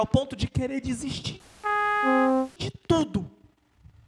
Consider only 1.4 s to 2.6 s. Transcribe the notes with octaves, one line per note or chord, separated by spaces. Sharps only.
G#4
C4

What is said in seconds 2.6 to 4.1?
de tudo.